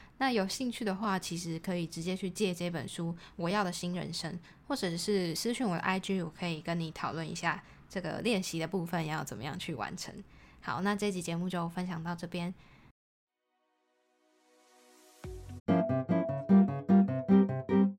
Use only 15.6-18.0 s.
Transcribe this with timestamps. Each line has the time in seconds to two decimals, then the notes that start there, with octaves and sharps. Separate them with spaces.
15.68 F3 A#3 C#4 E4
15.89 C3
16.09 F3 A#3 C#4 E4
16.29 C#3
16.49 G3 A#3 F4
16.68 C#3
16.89 G3 A#3 F4
17.08 C3
17.28 G3 C4 G4 A#4
17.49 C3
17.69 G3 C4 G4 A#4